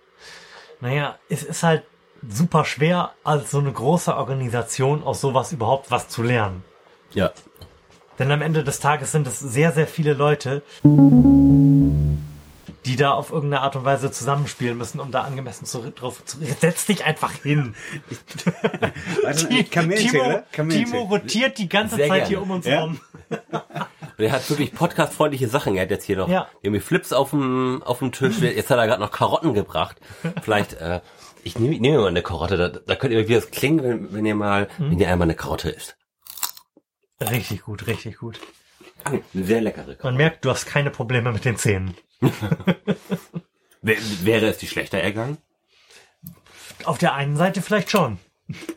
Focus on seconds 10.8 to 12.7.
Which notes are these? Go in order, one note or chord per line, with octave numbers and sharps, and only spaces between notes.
D3 D4
C#4
B3
D2
C#4
D3
D2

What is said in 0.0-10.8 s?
Naja, es ist halt super schwer, als so eine große Organisation aus sowas überhaupt was zu lernen. Ja. Denn am Ende des Tages sind es sehr, sehr viele Leute,